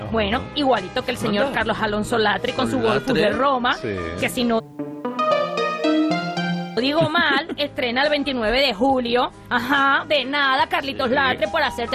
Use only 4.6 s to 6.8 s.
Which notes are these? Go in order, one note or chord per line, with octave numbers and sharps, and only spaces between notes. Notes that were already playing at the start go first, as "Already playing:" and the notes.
Already playing: D3
D3
B3
D#5
F3 D5
A#3 D#5
D#4 E5
F3 F5
F3 G5